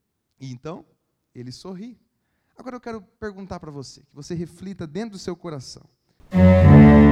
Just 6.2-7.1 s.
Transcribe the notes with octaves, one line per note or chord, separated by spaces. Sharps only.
F#2 F#3
D2 D3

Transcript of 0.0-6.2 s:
E então, ele sorri. Agora eu quero perguntar para você, que você reflita dentro do seu coração: